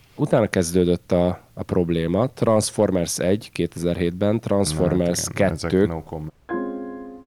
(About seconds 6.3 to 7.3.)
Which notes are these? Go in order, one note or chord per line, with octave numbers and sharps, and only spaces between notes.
G#3 C4 C#4 F4 C6 G#6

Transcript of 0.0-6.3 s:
Utána kezdődött a, a probléma. Transformers 1 2007-ben, Transformers Na, igen, 2 no